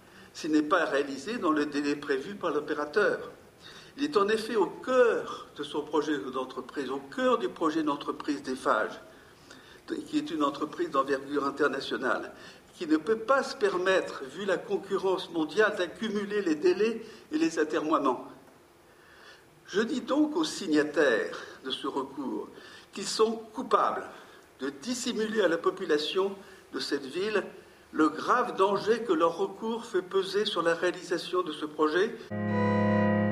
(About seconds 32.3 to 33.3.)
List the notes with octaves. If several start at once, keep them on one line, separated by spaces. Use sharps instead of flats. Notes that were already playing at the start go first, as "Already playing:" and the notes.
Already playing: G#2 F3 G#3
B4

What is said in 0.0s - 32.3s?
s'il n'est pas réalisé dans le délai prévu par l'opérateur. Il est en effet au cœur de son projet d'entreprise, au cœur du projet d'entreprise des Phages, qui est une entreprise d'envergure internationale, qui ne peut pas se permettre, vu la concurrence mondiale, d'accumuler les délais et les atermoiements. Je dis donc aux signataires de ce recours qu'ils sont coupables de dissimuler à la population de cette ville le grave danger que leur recours fait peser sur la réalisation de ce projet,